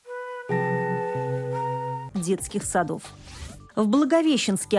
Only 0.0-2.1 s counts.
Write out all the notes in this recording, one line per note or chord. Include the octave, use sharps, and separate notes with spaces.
B4
C3 F3 F#3 G#4 B4 G5 A5 A#6
C3
A#5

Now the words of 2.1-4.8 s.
детских садов. В Благовещенске